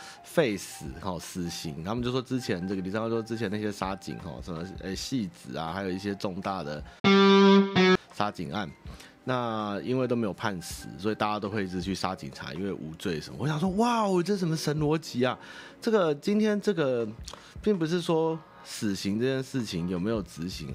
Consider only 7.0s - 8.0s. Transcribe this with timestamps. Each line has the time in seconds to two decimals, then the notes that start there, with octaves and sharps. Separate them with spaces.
7.05 G3
7.76 F#3